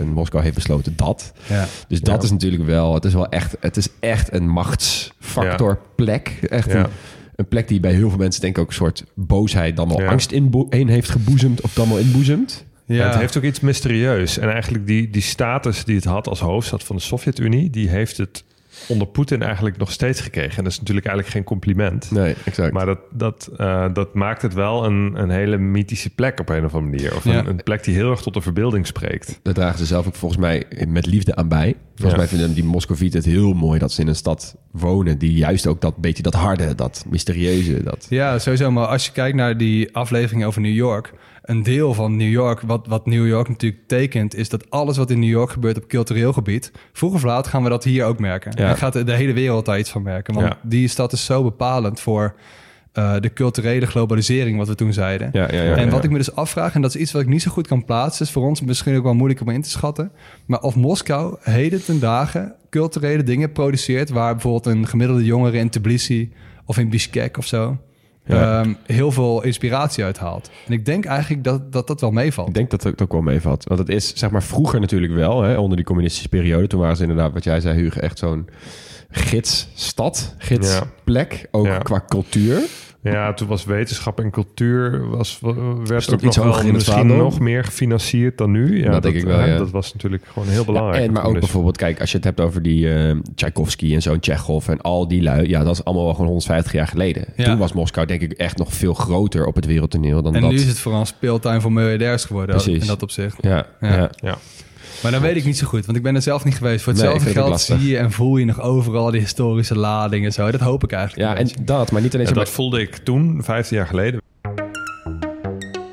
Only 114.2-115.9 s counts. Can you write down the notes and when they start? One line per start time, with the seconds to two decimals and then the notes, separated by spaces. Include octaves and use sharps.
114.45 G#2
114.58 D#4
114.75 F6
114.87 E6
115.06 E2
115.22 D#4
115.44 G2
115.62 A#6
115.74 F#4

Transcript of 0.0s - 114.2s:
en Moskou heeft besloten dat. Ja. Dus dat Ja. is natuurlijk wel... Het is wel echt, het is echt een machtsfactor plek. Echt een, een plek die bij heel veel mensen denk ik ook een soort boosheid... dan wel Ja. angst in, in heeft geboezemd of dan wel inboezemt. Ja. het heeft ook iets mysterieus. En eigenlijk die, die status die het had als hoofdstad van de Sovjet-Unie... die heeft het onder Poetin eigenlijk nog steeds gekregen. En dat is natuurlijk eigenlijk geen compliment. Nee, exact. Maar dat, dat, eh, dat maakt het wel een, een hele mythische plek op een of andere manier. Of Ja. een, een plek die heel erg tot de verbeelding spreekt. Daar dragen ze zelf ook volgens mij met liefde aan bij. Volgens Ja. mij vinden die Moscovieten het heel mooi dat ze in een stad wonen... die juist ook dat beetje dat harde, dat mysterieuze... Dat... Ja, sowieso. Maar als je kijkt naar die aflevering over New York... een deel van New York, wat, wat New York natuurlijk tekent... is dat alles wat in New York gebeurt op cultureel gebied... vroeg of laat gaan we dat hier ook merken. Ja. En gaat de, hele wereld daar iets van merken. Want Ja. die stad is zo bepalend voor eh, de culturele globalisering... wat we toen zeiden. Ja, ja, ja, en wat ik me dus afvraag, en dat is iets wat ik niet zo goed kan plaatsen... is voor ons misschien ook wel moeilijk om in te schatten... maar of Moskou heden ten dagen culturele dingen produceert... waar bijvoorbeeld een gemiddelde jongere in Tbilisi of in Bishkek of zo... Ja. ehm, heel veel inspiratie uithaalt. En ik denk eigenlijk dat dat, dat wel meevalt. Ik denk dat het ook wel meevalt. Want het is, zeg maar, vroeger natuurlijk wel, hè, onder die communistische periode. Toen waren ze inderdaad, wat jij zei, Hugo, echt zo'n gidsstad, gidsplek. Ook Ja. qua cultuur. Ja, toen was wetenschap en cultuur was, werd ook iets nog wel in het misschien nog meer gefinancierd dan nu. Ja, Dat denk ik wel, ja. Dat was natuurlijk gewoon heel belangrijk. Ja, en maar ook bijvoorbeeld, kijk, als je het hebt over die eh Tchaikovsky en zo'n Tsjechov en al die lui. Ja, dat is allemaal wel gewoon 150 jaar geleden. Ja. Toen was Moskou denk ik echt nog veel groter op het wereldtoneel dan en dat. nu is het vooral een speeltuin voor miljardairs geworden. Precies. In dat opzicht. Ja, Ja. ja. Ja. Maar dan weet ik niet zo goed, want ik ben er zelf niet geweest. Voor Nee, hetzelfde ook geld zie je en voel je nog overal die historische ladingen en zo. Dat hoop ik eigenlijk. Ja, en dat, maar niet alleen En zo dat voelde ik toen, 15 jaar geleden